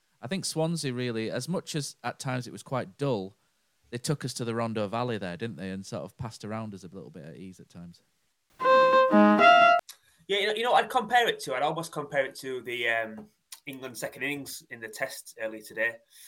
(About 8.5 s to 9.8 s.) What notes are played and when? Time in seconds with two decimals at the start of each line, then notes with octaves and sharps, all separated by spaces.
8.63 C5
9.10 G#3 D#4
9.41 E5 F5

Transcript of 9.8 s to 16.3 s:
Yeah, you know, you know I'd compare it to. I'd almost compare it to the um, England second innings in the Test earlier today